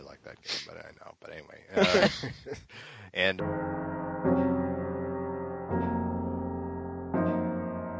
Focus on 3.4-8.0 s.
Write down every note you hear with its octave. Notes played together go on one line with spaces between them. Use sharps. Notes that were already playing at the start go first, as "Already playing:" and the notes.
Already playing: F#1 F2 D#3 G#3
F2 C3 F#3 C#4
F1 F2 C3 F#3 A#3
F#2 F3 A#3 D#4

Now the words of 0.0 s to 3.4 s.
like that game, but I know. But anyway, uh, and